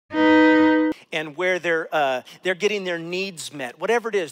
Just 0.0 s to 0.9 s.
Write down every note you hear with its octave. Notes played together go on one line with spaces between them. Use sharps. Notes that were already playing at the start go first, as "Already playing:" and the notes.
D#4 B4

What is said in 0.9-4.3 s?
and where they're, uh, they're getting their needs met, whatever it is.